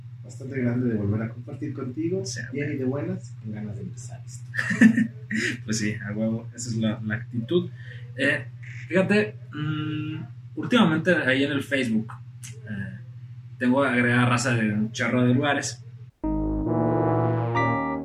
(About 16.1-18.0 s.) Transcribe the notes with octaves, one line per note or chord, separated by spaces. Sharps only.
G#1 D#4
D2 A#2 E3
D#2 C#4 A#5 D6 B6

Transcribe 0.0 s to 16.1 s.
bastante grande de volver a compartir contigo. bien y de buenas, con ganas de empezar esto. pues sí, a huevo, esa es la, actitud. Eh, fíjate, mmm, últimamente ahí en el Facebook eh, tengo agregada raza de un charro de lugares.